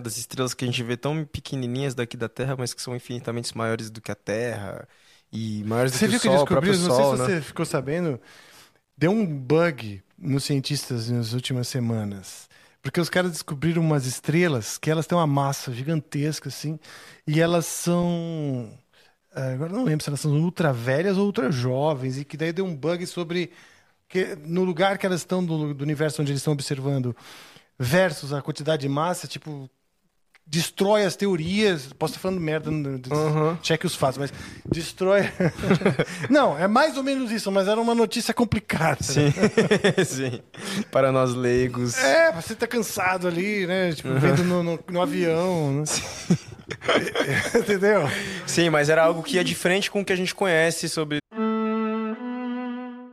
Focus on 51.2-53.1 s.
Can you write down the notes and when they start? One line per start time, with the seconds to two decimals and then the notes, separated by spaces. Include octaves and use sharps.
51.33 A3
52.16 B3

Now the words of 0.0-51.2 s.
Das estrelas que a gente vê tão pequenininhas daqui da Terra, mas que são infinitamente maiores do que a Terra e maiores do Você que viu o que Sol, o descobriu? próprio Não Sol, sei se né? você ficou sabendo. Deu um bug nos cientistas nas últimas semanas. Porque os caras descobriram umas estrelas que elas têm uma massa gigantesca, assim, e elas são. Eh, agora não lembro se elas são ultra velhas ou ultra jovens, e que daí deu um bug sobre. que No lugar que elas estão do, do universo onde eles estão observando, versus a quantidade de massa, tipo, destrói as teorias. Posso estar falando merda, uhum. cheque os fatos, mas destrói. não, é mais ou menos isso, mas era uma notícia complicada. Sim, né? sim. Para nós leigos. É, você tá cansado ali, né? Tipo, uhum. vendo no, no, no avião. Né? Entendeu? Sim, mas era algo que ia de frente com o que a gente conhece sobre.